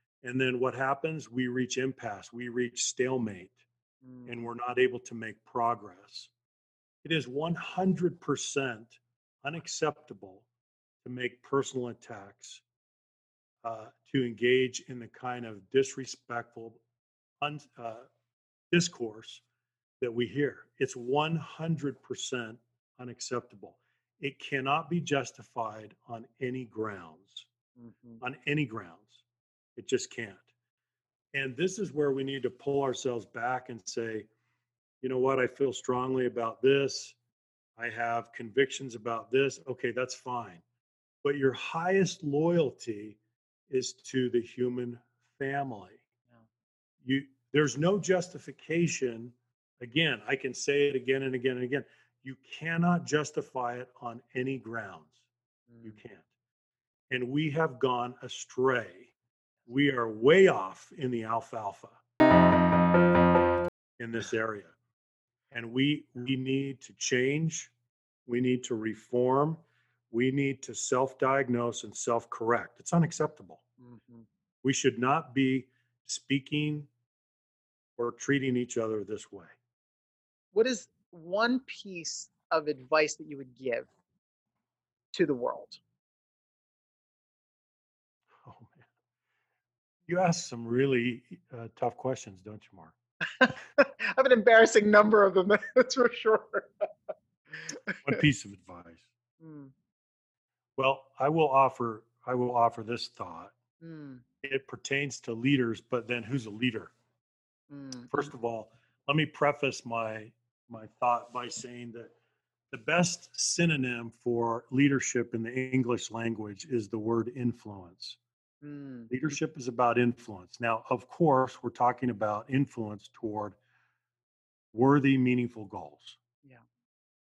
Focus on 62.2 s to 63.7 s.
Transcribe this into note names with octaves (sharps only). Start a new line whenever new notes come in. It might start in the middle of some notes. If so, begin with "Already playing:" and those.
Already playing: C3 D#4
F2
F2
F2
F3
F2
F3